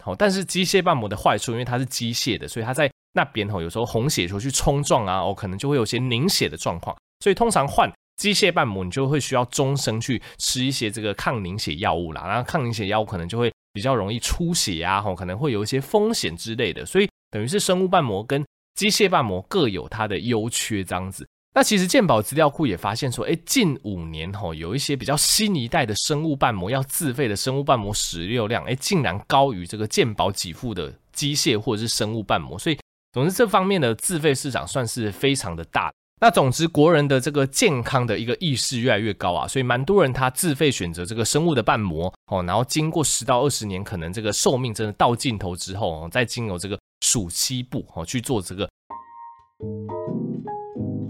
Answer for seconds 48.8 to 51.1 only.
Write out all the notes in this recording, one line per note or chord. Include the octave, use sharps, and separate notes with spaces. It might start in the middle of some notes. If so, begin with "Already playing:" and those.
A#5 C6
G#2 A4
F4 A4 D#5 A#5 B5
C3 E3 F#3 A3 A#3
G#4 G#5
G#2 C3 D#3 B3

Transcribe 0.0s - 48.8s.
吼，但是机械瓣膜的坏处，因为它是机械的，所以它在那边吼，有时候红血球去冲撞啊，哦，可能就会有些凝血的状况。所以通常换机械瓣膜，你就会需要终生去吃一些这个抗凝血药物啦。然后抗凝血药物可能就会比较容易出血啊，吼，可能会有一些风险之类的。所以等于是生物瓣膜跟机械瓣膜各有它的优缺，这样子。那其实健保资料库也发现说，哎，近五年吼，有一些比较新一代的生物瓣膜要自费的生物瓣膜使用量，哎，竟然高于这个健保给付的机械或者是生物瓣膜，所以总之这方面的自费市场算是非常的大。那总之国人的这个健康的一个意识越来越高啊，所以蛮多人他自费选择这个生物的瓣膜哦，然后经过十到二十年，可能这个寿命真的到尽头之后哦，再经由这个暑期部哦去做这个。